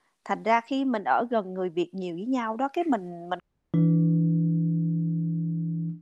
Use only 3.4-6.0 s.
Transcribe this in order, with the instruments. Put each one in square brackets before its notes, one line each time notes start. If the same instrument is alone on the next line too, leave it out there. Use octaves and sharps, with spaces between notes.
[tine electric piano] E3 D4